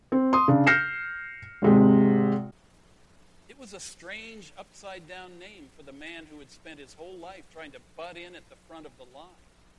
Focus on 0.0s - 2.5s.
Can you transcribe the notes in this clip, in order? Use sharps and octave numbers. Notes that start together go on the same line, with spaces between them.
C4
C6 D#6
C#3 D4
F6 G6 A#6 C7 C#7 E7
G#1 C3 G#3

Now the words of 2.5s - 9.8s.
It was a strange, upside down name for the man who had spent his whole life trying to butt in at the front of the line.